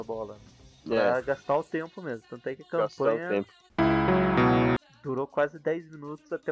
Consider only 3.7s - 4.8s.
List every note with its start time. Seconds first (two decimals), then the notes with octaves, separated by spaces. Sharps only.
3.78 C#2 E4
4.08 F#3
4.37 B2